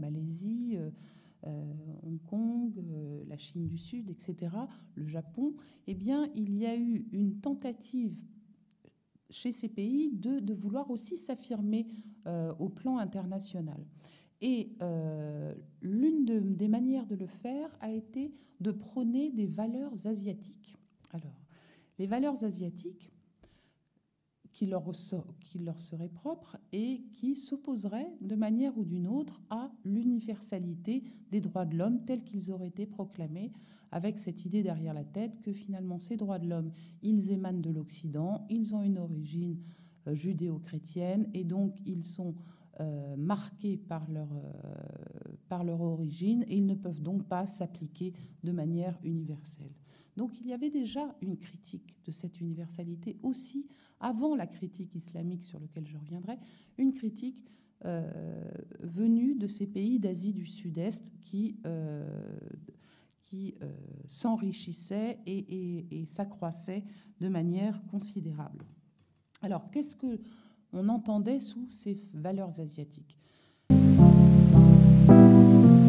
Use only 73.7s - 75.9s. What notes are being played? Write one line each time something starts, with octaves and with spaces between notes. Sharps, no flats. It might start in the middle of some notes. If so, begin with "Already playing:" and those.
Already playing: F#2 D3 G3 C4
D#2 C#3 F3 G#3
C2 C3 E3 G3
A#2 G3 B3 E4
C3 F3 A#3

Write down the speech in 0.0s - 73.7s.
Malaisie, euh, euh, Hong Kong, la Chine du Sud, etc., le Japon, eh bien, il y a eu une tentative chez ces pays de, vouloir aussi s'affirmer au plan international. Et l'une des manières de le faire a été de prôner des valeurs asiatiques. Alors, les valeurs asiatiques, qui leur, serait propre et qui s'opposerait de manière ou d'une autre à l'universalité des droits de l'homme tels qu'ils auraient été proclamés, avec cette idée derrière la tête que finalement ces droits de l'homme, ils émanent de l'Occident, ils ont une origine euh, judéo-chrétienne et donc ils sont euh, marqués par leur, euh, par leur origine et ils ne peuvent donc pas s'appliquer de manière universelle. Donc il y avait déjà une critique de cette universalité aussi avant la critique islamique sur laquelle je reviendrai, une critique venue de ces pays d'Asie du Sud-Est qui, qui s'enrichissaient et, et s'accroissaient de manière considérable. Alors, qu'est-ce que on entendait sous ces valeurs asiatiques